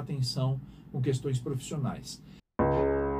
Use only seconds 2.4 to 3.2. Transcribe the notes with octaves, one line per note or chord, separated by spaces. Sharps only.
C#2
C#3